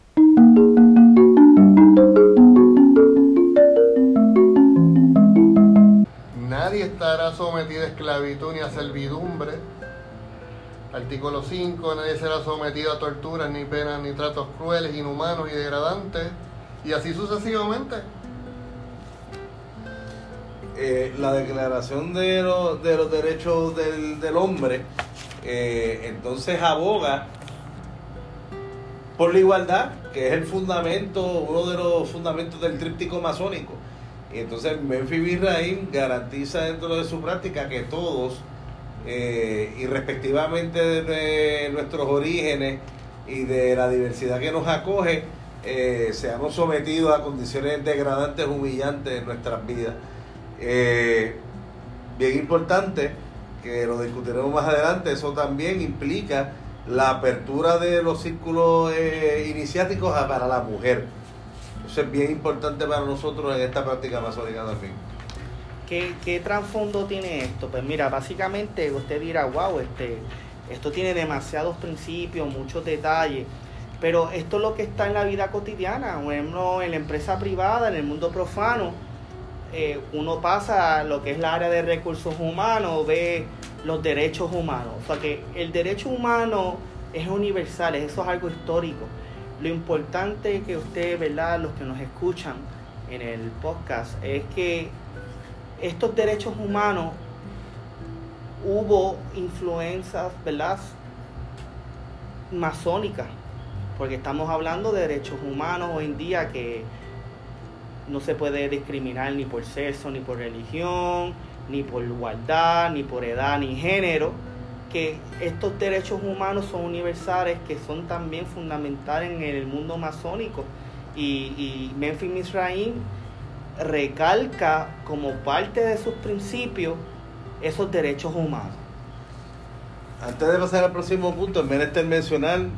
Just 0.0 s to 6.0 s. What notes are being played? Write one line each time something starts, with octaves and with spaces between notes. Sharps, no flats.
D#4
A#3
G#4
A#3
A#3
F#4
D4
G3
D#4
C5
G#4
B3
F#4
C#4
A4
C#4
F4
D5
A#4
C4
A3
F#4
C#4
E3
C4
G#3
E4
G#3
G#3